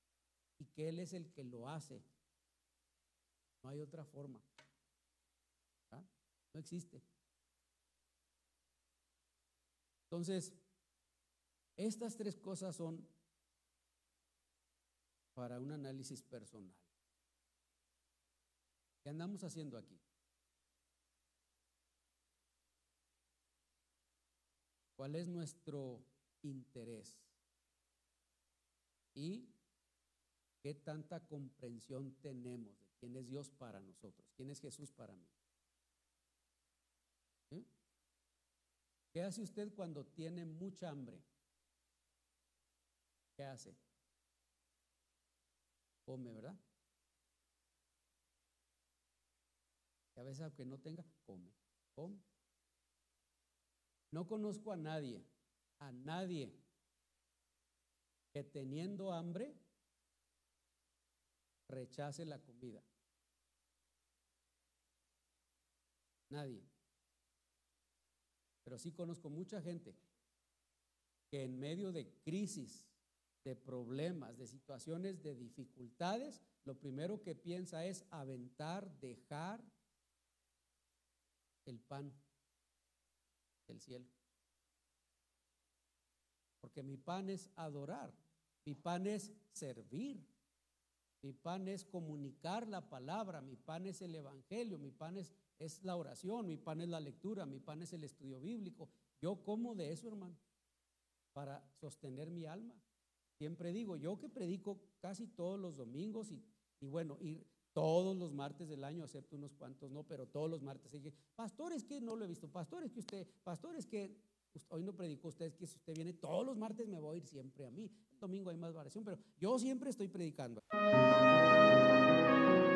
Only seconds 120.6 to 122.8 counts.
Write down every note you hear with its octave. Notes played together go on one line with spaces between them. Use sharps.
G#3 D#5
C3
C4
E3
G#3
C3
C4
E3
C4 C#5
F#3